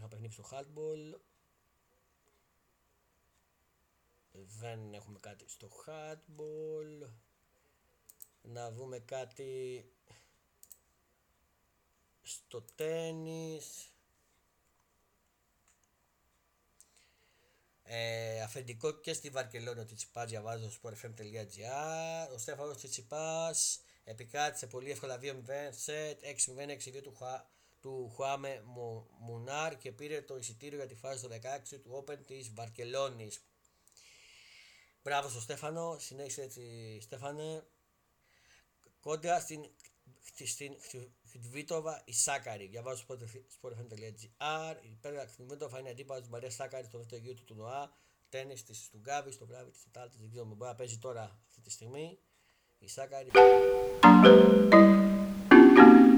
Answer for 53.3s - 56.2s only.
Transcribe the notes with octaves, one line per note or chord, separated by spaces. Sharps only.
G4 B4 F#5 A5
F#3 A#3 D4 A#5 C6
G#3 G4 B4 C5
G3 E4 D#5
B3 C#4 D4 E4 F4 G4
A#3 C4 C#4 D#4 F#4 G4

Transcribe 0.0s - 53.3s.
είχα παιχνίδι στο hardball. Δεν έχουμε κάτι στο hardball. Να δούμε κάτι στο τένις. Ε, αφεντικό και στη Βαρκελόνη ο Τσιτσιπάς διαβάζω στο sportfm.gr ο Στέφανος Τσιτσιπάς επικράτησε πολύ εύκολα 2-0 σετ 6-0 6-2 του, Χουά, του Χουάμε Μουνάρ και πήρε το εισιτήριο για τη φάση του 16 του Open της Βαρκελόνης. Μπράβο στο Στέφανο, συνέχισε έτσι Στέφανε κόντρα στην στην Χτβίτοβα η Σάκαρη. Διαβάζω στο sportfm.gr. Η Πέργα Χτβίτοβα είναι αντίπαλος της Μαρίας Σάκαρης στο δεύτερο γύρο του τουρνουά. Τέννη της του Γκάβης, στο βράδυ της Τετάρτης. Δεν ξέρω, μπορεί να παίζει τώρα αυτή τη στιγμή. Η Σάκαρη